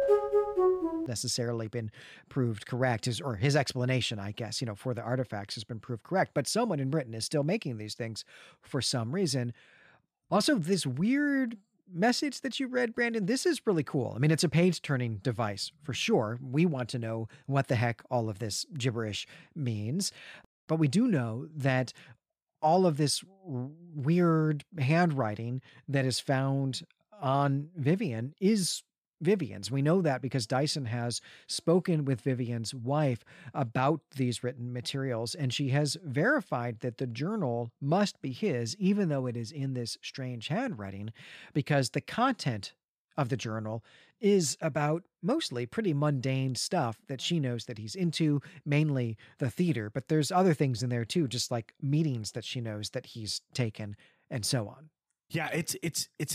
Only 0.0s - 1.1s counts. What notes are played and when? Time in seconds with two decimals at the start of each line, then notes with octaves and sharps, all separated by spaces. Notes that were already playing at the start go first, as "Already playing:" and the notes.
Already playing: C#5
0.08 G#4
0.32 G#4
0.56 F#4
0.81 E4